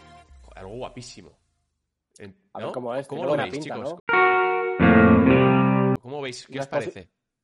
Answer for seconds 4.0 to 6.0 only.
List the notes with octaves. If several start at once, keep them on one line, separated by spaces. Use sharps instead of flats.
F#4 A#4
F2 A2 A#3
C3 G3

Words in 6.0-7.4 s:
¿Cómo veis? ¿Qué os parece?